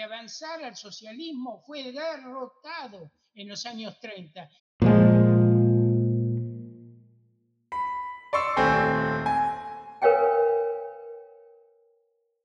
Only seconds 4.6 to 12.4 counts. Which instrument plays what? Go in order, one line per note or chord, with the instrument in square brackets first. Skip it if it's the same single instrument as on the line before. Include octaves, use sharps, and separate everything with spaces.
[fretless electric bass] A#2 F3 G#3
[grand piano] B5
D5 C6 C#6 E6
D#1 A3 C4 G5 G#5 C6
G#5
[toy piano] A#4 B4 C#5 F5 G5 G#5